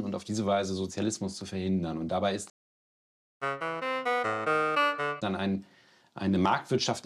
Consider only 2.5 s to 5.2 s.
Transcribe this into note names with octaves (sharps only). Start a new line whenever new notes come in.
C#3
E3
C4
B3
A2
D#3
D4
D3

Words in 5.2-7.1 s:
dann ein, eine Marktwirtschaft